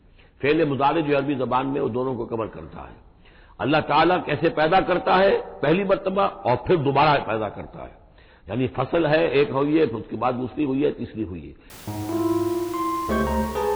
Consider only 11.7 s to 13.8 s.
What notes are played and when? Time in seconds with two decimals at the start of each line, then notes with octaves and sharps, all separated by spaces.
11.87 G#2
12.09 E4 F4
12.74 C6
13.09 C#2 A3 G4 C5 C#6 G6
13.27 A#5
13.55 G#4 B4 A5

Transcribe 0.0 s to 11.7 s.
فیل مظاہرے جو عربی زبان میں، وہ دونوں کو کور کرتا ہے۔ اللہ تعالیٰ کیسے پیدا کرتا ہے؟ پہلی مرتبہ اور پھر دوبارہ پیدا کرتا ہے۔ یعنی فصل ہے، ایک ہوئی ہے اس کے بعد دوسری ہوئی ہے، تیسری ہوئی ہے۔